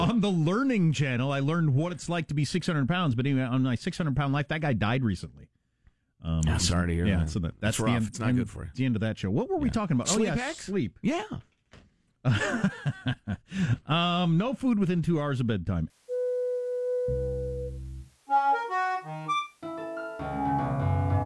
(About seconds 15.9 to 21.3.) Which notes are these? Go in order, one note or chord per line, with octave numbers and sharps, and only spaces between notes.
B4
C2
C#4
A#4
F#4
D#3
D6
E4
A4
F6
C#2
G#3
C#3
B1
F#2
G#2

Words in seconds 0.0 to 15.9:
on the Learning Channel, I learned what it's like to be 600 pounds. But anyway, on my 600 pound life, that guy died recently. Um, Yeah, sorry to hear yeah, that. so that, That's that's, the rough. end, It's not good for you. It's the end of that show. What were we talking about? Sleep oh, yeah, sleep. Yeah. Um, no food within two hours of bedtime.